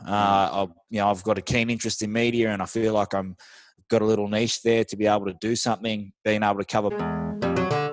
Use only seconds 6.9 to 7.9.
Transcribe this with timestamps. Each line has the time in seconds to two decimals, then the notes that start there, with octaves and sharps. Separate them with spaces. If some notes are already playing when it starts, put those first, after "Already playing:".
Already playing: G#3
6.99 E2
7.42 F2 G3
7.56 F#3
7.71 D3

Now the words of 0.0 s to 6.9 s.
Uh, I, you know, I've got a keen interest in media and I feel like I'm got a little niche there to be able to do something, being able to cover